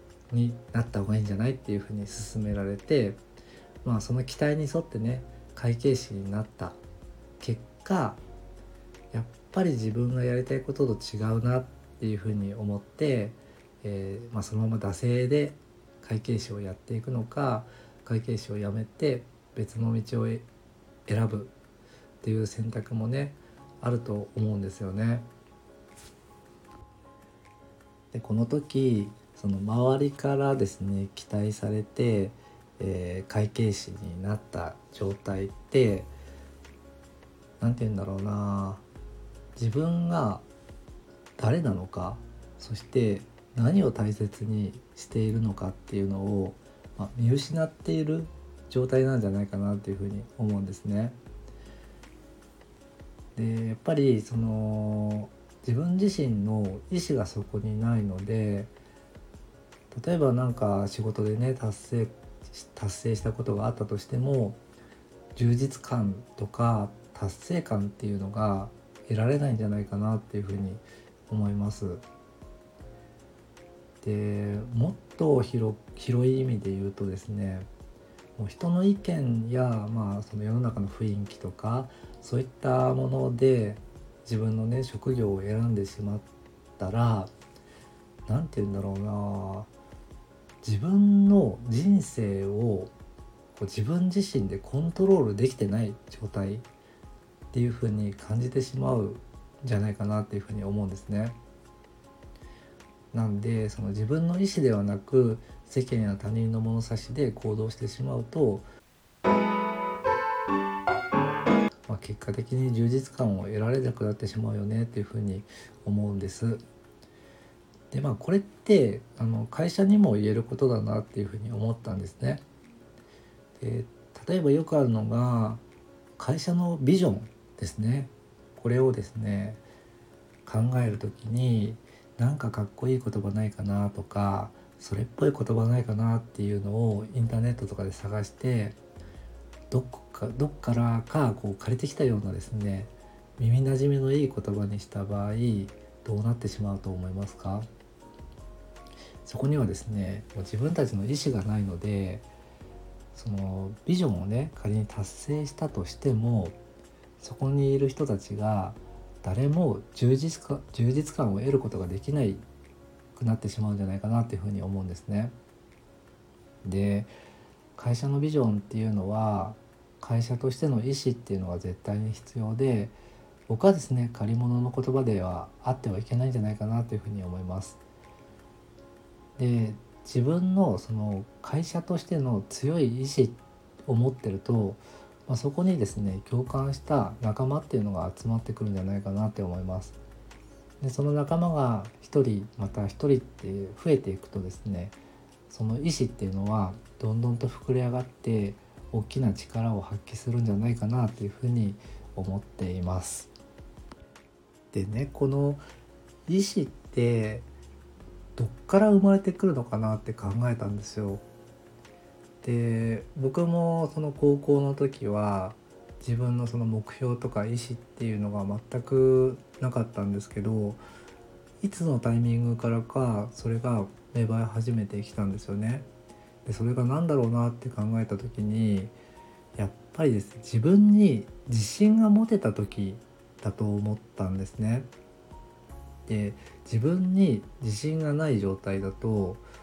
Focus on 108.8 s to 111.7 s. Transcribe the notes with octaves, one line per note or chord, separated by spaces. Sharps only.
F#3 G#3 B3 E4 A4 B4
A4 B4 C5
G3 D4 A5 C#6
F#4 F5
A1 D3 D4 G#4 C5 C#6
E3 G#3 A#3 B3 C#4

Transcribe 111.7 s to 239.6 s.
まあ、結果的に充実感を得られなくなってしまうよねっていうふうに思うんです。でまあこれってあの会社にも言えることだなっていうふうに思ったんですね。で例えばよくあるのが会社のビジョンですね。これをですね考える時になんかかっこいい言葉ないかなとかそれっぽい言葉ないかなっていうのをインターネットとかで探してどこかどっからかこう借りてきたようなですね耳なじみのいい言葉にした場合どうなってしまうと思いますか？そこにはですねもう自分たちの意思がないのでそのビジョンをね仮に達成したとしてもそこにいる人たちが誰も充実か充実感を得ることができないくなってしまうんじゃないかなっていうふうに思うんですね。で会社のビジョンっていうのは会社としての意思っていうのが絶対に必要で僕はですね借り物の言葉ではあってはいけないんじゃないかなというふうに思います。で自分のその会社としての強い意志を持ってると、まあ、そこにですね共感した仲間っていうのが集まってくるんじゃないかなって思います。でその仲間が1人また1人って 増えていくとですねその意志っていうのはどんどんと膨れ上がって大きな力を発揮するんじゃないかなというふうに思っています。でねこの意志ってどっから生まれてくるのかなって考えたんですよ。で僕もその高校の時は自分のその目標とか意思っていうのが全くなかったんですけどいつのタイミングからかそれが芽生え始めてきたんですよね。でそれが何だろうなって考えた時にやっぱりですね自分に自信が持てた時だと思ったんですね。で自分に自信がない状態だと